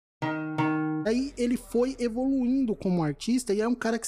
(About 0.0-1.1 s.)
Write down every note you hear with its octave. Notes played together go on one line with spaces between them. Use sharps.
D#3
D#3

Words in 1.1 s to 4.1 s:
Aí ele foi evoluindo como artista e é um cara que